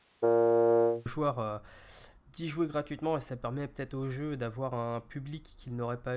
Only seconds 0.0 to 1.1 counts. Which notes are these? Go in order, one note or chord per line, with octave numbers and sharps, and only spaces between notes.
A#2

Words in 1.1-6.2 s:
joueurs d'y jouer gratuitement et ça permet peut-être au jeu d'avoir un public qu'il n'aurait pas